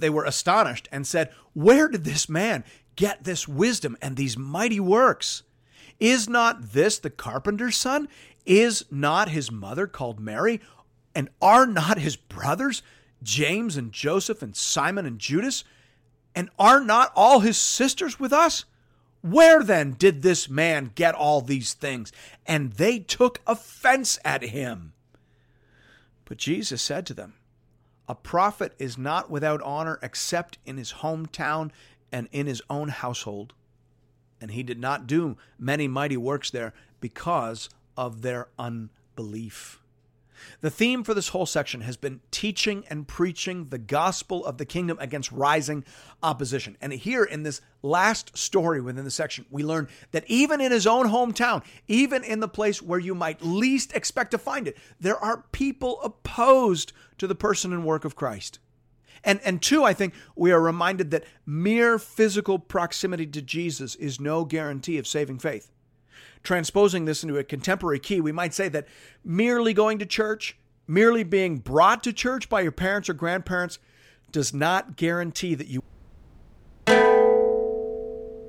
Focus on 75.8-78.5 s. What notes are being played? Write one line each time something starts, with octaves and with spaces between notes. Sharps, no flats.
A3 B3 G5